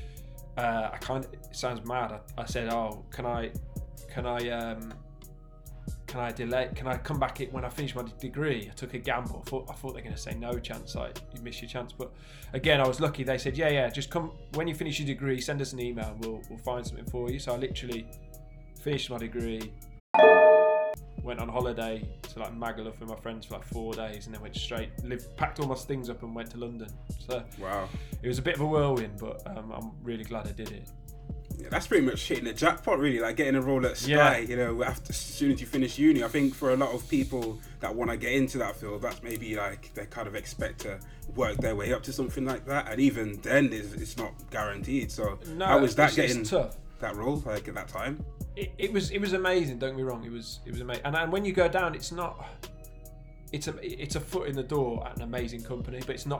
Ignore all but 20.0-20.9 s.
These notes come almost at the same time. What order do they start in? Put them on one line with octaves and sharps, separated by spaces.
A5 D#5 A4